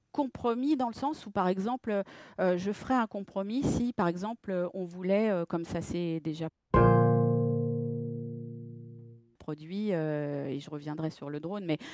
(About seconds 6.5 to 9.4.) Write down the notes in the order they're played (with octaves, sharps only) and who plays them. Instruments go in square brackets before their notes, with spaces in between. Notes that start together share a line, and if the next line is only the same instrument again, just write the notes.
[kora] A#2 C5 [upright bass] D3 F3